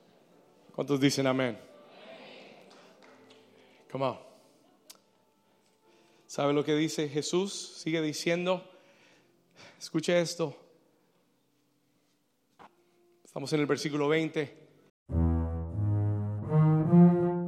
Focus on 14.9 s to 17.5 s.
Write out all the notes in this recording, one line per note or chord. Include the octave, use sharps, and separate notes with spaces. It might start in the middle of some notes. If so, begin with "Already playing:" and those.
E2
G#2
D#3
F3